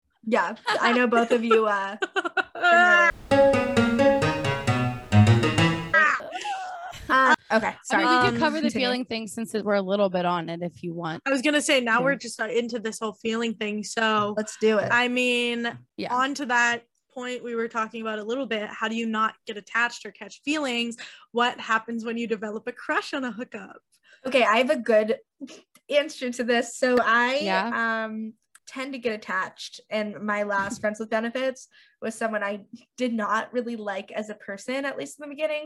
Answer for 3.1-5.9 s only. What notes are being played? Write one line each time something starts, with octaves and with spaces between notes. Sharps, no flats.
C#4
B3
A#3
C#4
D#3
C#3
B2
G#2
A#2
D#3
E3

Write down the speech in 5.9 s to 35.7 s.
uh okay, I sorry. mean, we Um, could cover the continue. feeling thing since we're a little bit on it if you want. I was gonna say now Yeah. we're just into this whole feeling thing. So Let's do it. I mean, Yeah. on to that point we were talking about a little bit. How do you not get attached or catch feelings? What happens when you develop a crush on a hookup? Okay, I have a good answer to this. So I Yeah. um tend to get attached and my last friends with benefits was someone I did not really like as a person at least in the beginning.